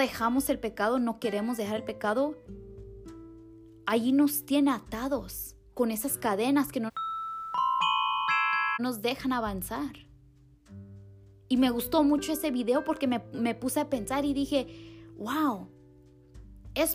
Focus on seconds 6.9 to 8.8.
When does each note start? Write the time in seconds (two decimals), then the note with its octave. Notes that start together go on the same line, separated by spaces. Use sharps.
6.97 E6
7.54 B5 C6
7.80 A5 C#6 D#7 F#7 G7
8.28 E6 G#6 C7 D7 E7
8.53 G#6